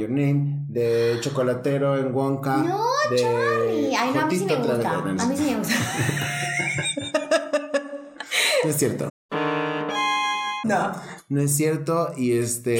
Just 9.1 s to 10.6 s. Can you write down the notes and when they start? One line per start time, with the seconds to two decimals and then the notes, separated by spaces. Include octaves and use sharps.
9.32 D3 D#3
9.92 G#5 C6